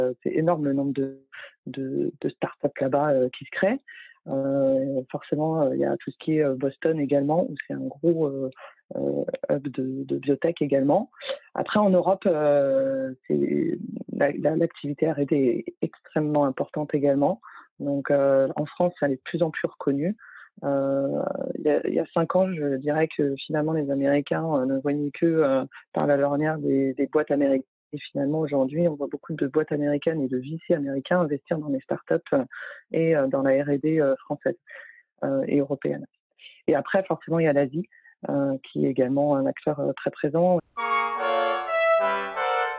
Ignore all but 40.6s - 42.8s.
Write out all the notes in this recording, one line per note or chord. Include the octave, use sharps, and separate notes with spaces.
A#3 G#4 A#5 C#6
A#3 F4 A4 C#5 D5 F#5
E5
G3 C#4 G4 B4 E5
A4 A#4 C5 D5 F#5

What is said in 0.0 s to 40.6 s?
c'est énorme le nombre de, de, de startups là-bas qui se créent. Euh, forcément, euh, il y a tout ce qui est euh, Boston également, où c'est un gros hub de, de, biotech également. Après, en Europe, l'activité la, R&D est extrêmement importante également. Donc, en France, elle est de plus en plus reconnue. Euh, il, y a, y a, cinq ans, je dirais que finalement les Américains ne voyaient que par la lorgnière des, des, boîtes américaines et finalement, aujourd'hui, on voit beaucoup de boîtes américaines et de VC américains investir dans les startups euh, et euh, dans la R&D euh, française et européenne. Et après, forcément, il y a l'Asie, qui est également un acteur très présent.